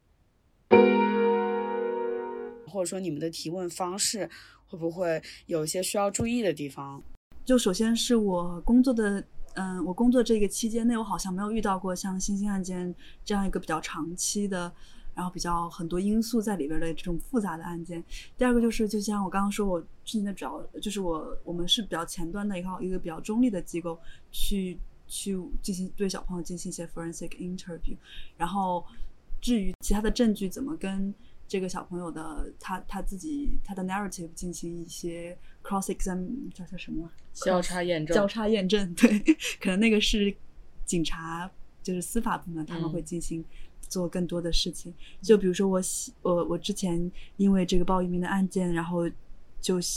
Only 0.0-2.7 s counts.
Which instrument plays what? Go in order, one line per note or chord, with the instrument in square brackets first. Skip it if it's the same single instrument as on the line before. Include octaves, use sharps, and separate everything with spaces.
[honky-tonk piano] G#3 B3 F#4 A#4 D7